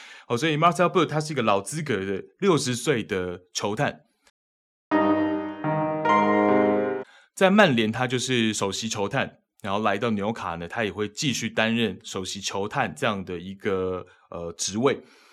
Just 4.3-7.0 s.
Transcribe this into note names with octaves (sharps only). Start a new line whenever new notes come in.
G2 D#4
D#3
G#2 A#4 C6
C3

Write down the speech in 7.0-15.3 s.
在曼联他就是首席球探，然后来到纽卡呢，他也会继续担任首席球探这样的一个呃职位。